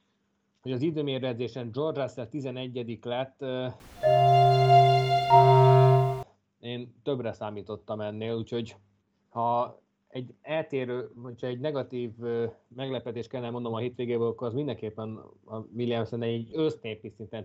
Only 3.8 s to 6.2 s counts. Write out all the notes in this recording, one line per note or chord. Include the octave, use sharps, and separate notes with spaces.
C3 D#5 F5
C3 A#5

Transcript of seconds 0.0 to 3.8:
hogy az időméredzésen George Russell 11 lett,